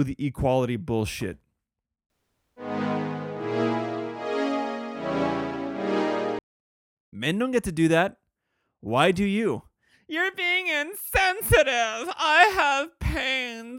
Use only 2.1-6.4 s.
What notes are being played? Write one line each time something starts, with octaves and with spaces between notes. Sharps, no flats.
G#2 D#3 G#3 B3
A#2 A#3 E4 G#4
A#3 C#4 G#4 D#5
E2 C#3 G3 C#4 E4
A#2 G3 A#3 D#4 G#4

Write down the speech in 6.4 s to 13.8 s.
Men don't get to do that. Why do you? You're being insensitive. I have pain.